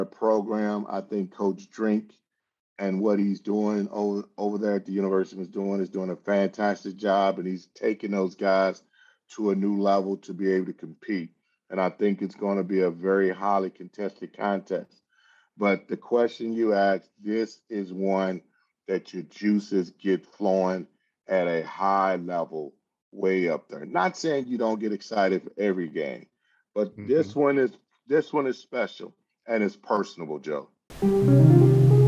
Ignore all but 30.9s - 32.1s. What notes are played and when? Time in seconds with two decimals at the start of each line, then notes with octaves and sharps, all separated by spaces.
31.02 G3 G4
31.22 C3
31.28 C#4
31.39 D#3 D#4
31.50 F4
31.61 C3 G4
31.81 C3
31.91 G#4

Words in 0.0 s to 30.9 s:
program. I think Coach Drink and what he's doing over, over there at the university is doing is doing a fantastic job, and he's taking those guys to a new level to be able to compete and I think it's going to be a very highly contested contest. But the question you asked, this is one that your juices get flowing at a high level, way up there. Not saying you don't get excited for every game, but mm-hmm. this one is this one is special and it's personable, Joe.